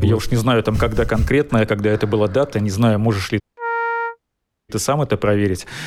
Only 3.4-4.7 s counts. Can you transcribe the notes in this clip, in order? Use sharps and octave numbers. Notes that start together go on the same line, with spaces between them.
A#4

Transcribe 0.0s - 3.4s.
Я уж не знаю там, когда конкретно, когда это была дата, не знаю, можешь ли